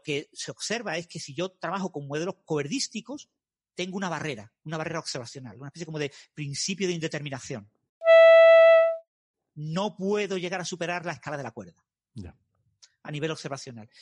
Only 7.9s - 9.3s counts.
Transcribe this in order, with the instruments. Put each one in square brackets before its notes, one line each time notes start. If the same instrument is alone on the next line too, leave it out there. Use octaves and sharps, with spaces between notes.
[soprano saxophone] E5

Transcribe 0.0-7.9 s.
que se observa es que si yo trabajo con modelos coerdísticos, tengo una barrera, una barrera observacional, una especie como de principio de indeterminación.